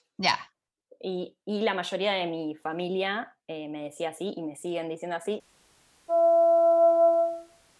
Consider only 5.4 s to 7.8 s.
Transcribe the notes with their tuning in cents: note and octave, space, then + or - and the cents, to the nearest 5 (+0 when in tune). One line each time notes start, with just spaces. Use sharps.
E4 +30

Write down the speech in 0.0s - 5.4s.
Ya. Y, la mayoría de mi familia eh, me decía así y me siguen diciendo así.